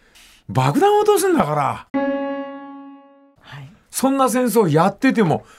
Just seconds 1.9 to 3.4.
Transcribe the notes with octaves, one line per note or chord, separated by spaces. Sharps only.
C#4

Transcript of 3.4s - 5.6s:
はい。そんな戦争やってても、